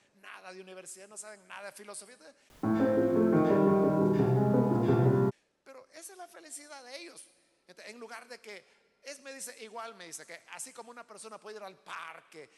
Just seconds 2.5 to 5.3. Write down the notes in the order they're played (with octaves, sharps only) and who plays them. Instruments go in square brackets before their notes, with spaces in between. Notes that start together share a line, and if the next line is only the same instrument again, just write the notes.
[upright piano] A2
C4
F3
A3
D#3
G3
D#3
G3
B2
C2
G#3
B3
A#2
C2
G3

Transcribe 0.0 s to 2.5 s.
nada de universidad, no saben nada de filosofía.